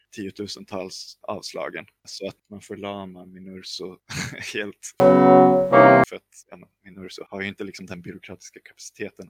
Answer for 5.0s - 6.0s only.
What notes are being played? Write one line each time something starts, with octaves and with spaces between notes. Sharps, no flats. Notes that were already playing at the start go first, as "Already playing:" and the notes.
Already playing: C#3 F#3 B3
C3 E3 G3 A#3 C#4 D#4